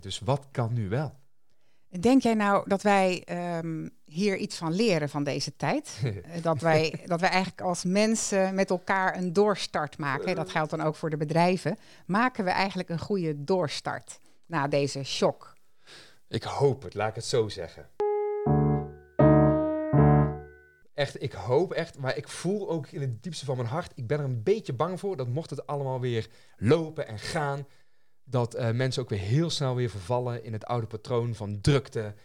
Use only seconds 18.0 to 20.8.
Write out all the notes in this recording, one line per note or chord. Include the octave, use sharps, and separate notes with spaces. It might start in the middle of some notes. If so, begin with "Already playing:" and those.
Already playing: G#4
D2 D3
D2 D3 D#4
D2 D3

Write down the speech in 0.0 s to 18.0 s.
Dus wat kan nu wel? Denk jij nou dat wij ehm, hier iets van leren van deze tijd? Eh, dat, wij, dat wij eigenlijk als mensen met elkaar een doorstart maken. Dat geldt dan ook voor de bedrijven. Maken we eigenlijk een goede doorstart na deze shock? Ik hoop het, laat ik het zo zeggen.